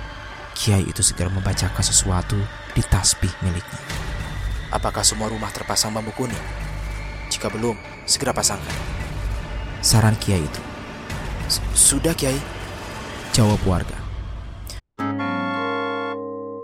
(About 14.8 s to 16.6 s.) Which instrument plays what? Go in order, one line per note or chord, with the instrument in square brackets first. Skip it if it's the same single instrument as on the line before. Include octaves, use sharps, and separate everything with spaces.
[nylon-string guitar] G#2 C#4 [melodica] D#4 G#4 A4
[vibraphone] F#3 B3 C5 [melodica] F5 A5 C#6
[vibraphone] A#4 C6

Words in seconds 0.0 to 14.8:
Kiai itu segera membacakan sesuatu di tasbih miliknya. Apakah semua rumah terpasang bambu kuning? Jika belum, segera pasangkan. Saran Kiai itu. Sudah Kiai. Jawab warga.